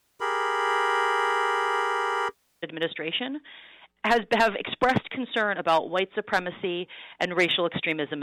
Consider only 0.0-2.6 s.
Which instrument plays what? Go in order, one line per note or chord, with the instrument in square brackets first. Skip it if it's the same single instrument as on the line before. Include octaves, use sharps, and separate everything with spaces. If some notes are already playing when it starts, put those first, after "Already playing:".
[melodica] G4 G#4 A#4 B5